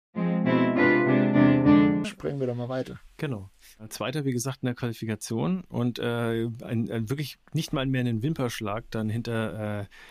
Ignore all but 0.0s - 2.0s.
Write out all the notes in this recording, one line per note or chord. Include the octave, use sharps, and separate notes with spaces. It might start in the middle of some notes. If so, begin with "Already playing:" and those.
F3 G#3 C4
B2 G#3 C4 E4
C3 G#3 D4 F4 B4
C3 G#3 D4
E2 C3 G#3 D4
F2 D3 G#3 D4